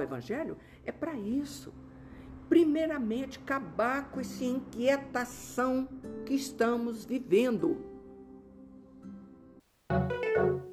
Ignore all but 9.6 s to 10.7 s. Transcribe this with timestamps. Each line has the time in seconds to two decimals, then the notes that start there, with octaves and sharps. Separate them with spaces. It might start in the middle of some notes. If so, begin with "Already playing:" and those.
9.90 E2 C#3 F#3 F#4
10.10 B4
10.23 A4
10.35 E2 C#3 F#3 F#4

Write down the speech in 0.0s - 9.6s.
o Evangelho é para isso primeiramente, acabar com essa inquietação que estamos vivendo.